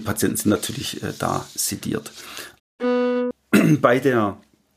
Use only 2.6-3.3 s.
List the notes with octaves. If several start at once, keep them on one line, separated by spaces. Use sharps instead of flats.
B3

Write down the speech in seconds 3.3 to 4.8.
Bei der